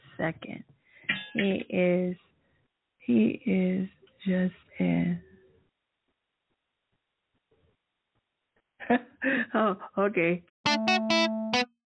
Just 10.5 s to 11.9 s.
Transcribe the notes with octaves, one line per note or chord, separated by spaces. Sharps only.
A3 D4
F#4
E4
B3